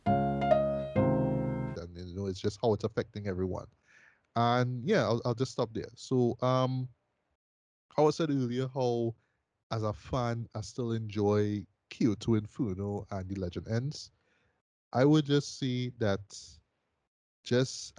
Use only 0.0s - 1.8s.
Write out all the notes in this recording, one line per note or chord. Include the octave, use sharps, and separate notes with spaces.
C#2 C#3 F5
F5
D#5
C#2 C3 D#3 C5